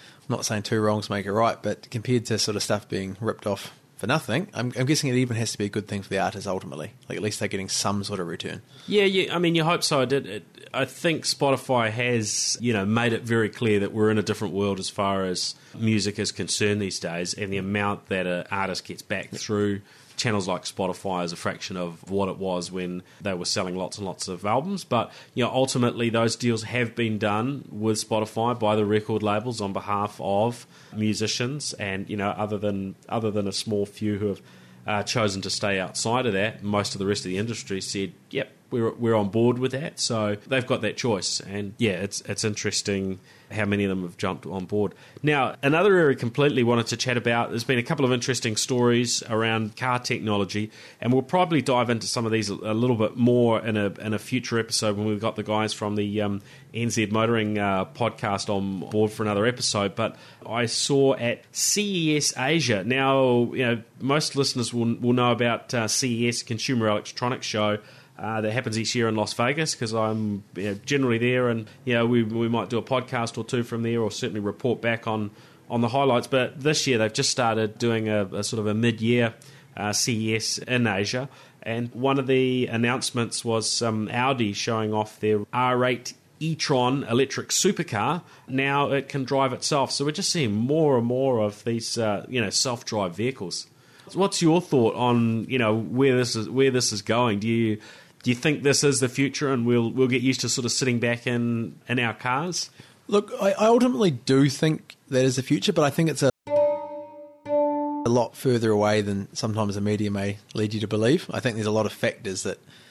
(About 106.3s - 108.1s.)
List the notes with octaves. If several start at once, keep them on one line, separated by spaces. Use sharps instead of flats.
D4
D#4
D4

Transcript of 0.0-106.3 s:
not saying two wrongs make a right, but compared to sort of stuff being ripped off for nothing, I'm, I'm guessing it even has to be a good thing for the artist ultimately. Like, at least they're getting some sort of return. Yeah, yeah. I mean, you hope so. I did. It, I think Spotify has, you know, made it very clear that we're in a different world as far as music is concerned these days, and the amount that an artist gets back through channels like Spotify is a fraction of what it was when they were selling lots and lots of albums. But you know, ultimately, those deals have been done with Spotify by the record labels on behalf of musicians, and you know, other than other than a small few who have uh, chosen to stay outside of that, most of the rest of the industry said, "Yep, we're we're on board with that." So they've got that choice, and yeah, it's it's interesting how many of them have jumped on board. Now, another area completely wanted to chat about. There's been a couple of interesting stories around car technology, and we'll probably dive into some of these a, little bit more in a in a future episode when we've got the guys from the um, NZ Motoring uh, podcast on board for another episode. But I saw at CES Asia. Now, you know, most listeners will will know about uh, CES Consumer Electronics Show. Uh, that happens each year in Las Vegas because I'm you know, generally there, and you know we we might do a podcast or two from there, or certainly report back on on the highlights. But this year they've just started doing a, a sort of a mid year uh, CES in Asia, and one of the announcements was um, Audi showing off their R8 e-tron electric supercar. Now it can drive itself, so we're just seeing more and more of these uh, you know self-drive vehicles. What's your thought on you know where this is where this is going? Do you do you think this is the future, and we'll we'll get used to sort of sitting back in in our cars? Look, I, I ultimately do think that is the future, but I think it's a